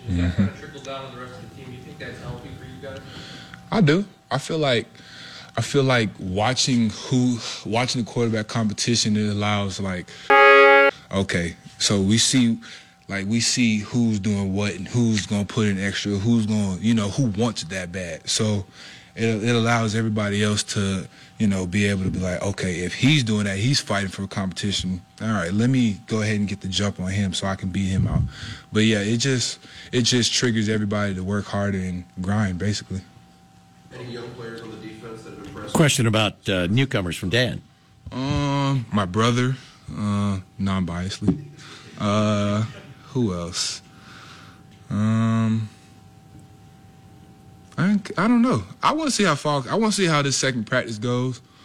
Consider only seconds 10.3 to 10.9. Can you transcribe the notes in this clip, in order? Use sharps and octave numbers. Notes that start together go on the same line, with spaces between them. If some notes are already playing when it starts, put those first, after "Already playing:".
Already playing: C#4 G#4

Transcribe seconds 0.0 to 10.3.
Does Mhm. that kind of trickle down to the rest of the team? Do you think that's healthy for you guys? I do. I feel like I feel like watching who watching the quarterback competition it allows like